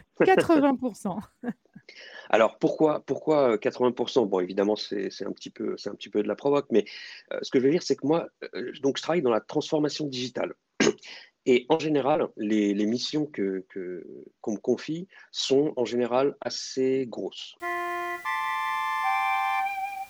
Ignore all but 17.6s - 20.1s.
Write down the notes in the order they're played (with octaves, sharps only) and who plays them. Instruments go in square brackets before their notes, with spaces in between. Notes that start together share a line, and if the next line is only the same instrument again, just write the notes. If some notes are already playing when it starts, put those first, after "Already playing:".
[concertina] F4 [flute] B6
[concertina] A5 C6 D6
[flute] G5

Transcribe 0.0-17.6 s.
80%. Alors pourquoi, pourquoi 80% euh, Bon, évidemment, c'est un, petit peu, un petit peu de la provoque, mais euh, ce que je veux dire, c'est que moi, euh, donc, je travaille dans la transformation digitale. Et en général, les, missions que, qu'on me confie sont en général assez grosses.